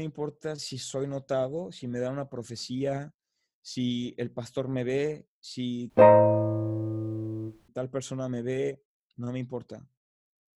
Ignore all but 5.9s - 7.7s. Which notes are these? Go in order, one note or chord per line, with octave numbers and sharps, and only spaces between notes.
A2 C5 D#5 A#5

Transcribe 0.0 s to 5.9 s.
me importa si soy notado, si me da una profecía, si el pastor me ve, si